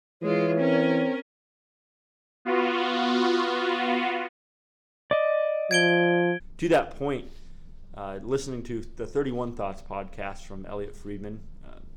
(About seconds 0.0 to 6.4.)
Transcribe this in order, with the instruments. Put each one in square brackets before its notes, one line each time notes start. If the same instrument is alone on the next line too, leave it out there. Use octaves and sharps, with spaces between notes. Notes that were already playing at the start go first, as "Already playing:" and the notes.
[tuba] E3 [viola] G#3 F4 [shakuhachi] C#5
[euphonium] C4 [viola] C#4 A#4
[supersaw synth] B3 F4 F#4
[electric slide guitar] D5 D#5
[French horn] F3 [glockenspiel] G#6 D7 G7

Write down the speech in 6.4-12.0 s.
to that point, uh, listening to the 31 Thoughts podcast from Elliotte Friedman, uh,